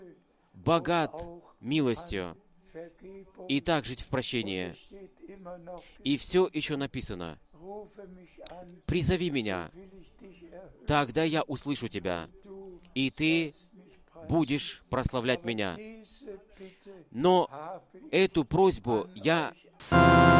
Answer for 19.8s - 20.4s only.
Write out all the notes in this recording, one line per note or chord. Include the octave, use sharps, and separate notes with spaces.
E2 C3 F3 F5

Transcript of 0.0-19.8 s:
Богат милостью и так жить в прощении. И все еще написано, «Призови меня, тогда я услышу тебя, и ты будешь прославлять меня». Но эту просьбу я